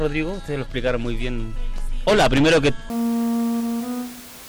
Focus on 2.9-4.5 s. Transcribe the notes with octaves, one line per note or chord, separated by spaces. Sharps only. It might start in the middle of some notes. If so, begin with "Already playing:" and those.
Already playing: A#3
A#3
B3